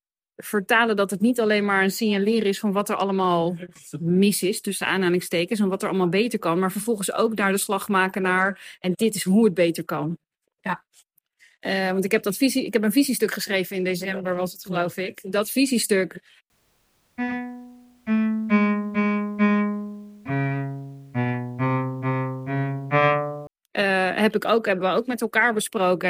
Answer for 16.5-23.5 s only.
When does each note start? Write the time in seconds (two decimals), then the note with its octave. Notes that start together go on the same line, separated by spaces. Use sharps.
17.18 B3
18.07 A3
18.50 G#3
18.95 G#3
19.39 G#3
20.27 C#3
21.15 B2
21.59 C3
22.03 C3
22.47 C#3
22.92 D3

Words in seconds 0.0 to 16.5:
vertalen dat het niet alleen maar een signaleren is van wat er allemaal mis is, tussen aanhalingstekens, en wat er allemaal beter kan, maar vervolgens ook naar de slag maken naar, en dit is hoe het beter kan. Ja. Eh, want ik heb, dat visie, ik heb een visiestuk geschreven in december, was het geloof ik. Dat visiestuk